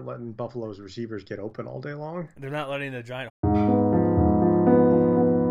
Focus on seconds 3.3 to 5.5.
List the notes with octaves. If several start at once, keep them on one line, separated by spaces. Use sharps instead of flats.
G#2
B3
F3
G#2
F3
B3
F3
B3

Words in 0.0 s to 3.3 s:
letting Buffalo's receivers get open all day long. They're not letting the giant